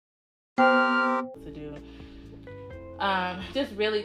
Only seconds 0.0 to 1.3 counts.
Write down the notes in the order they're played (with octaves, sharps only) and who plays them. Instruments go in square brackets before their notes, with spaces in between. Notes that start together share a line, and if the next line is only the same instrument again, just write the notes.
[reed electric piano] B3 [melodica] C4 G4 A#4 [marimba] C5 G5 [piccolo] F6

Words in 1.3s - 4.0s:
to do um, just really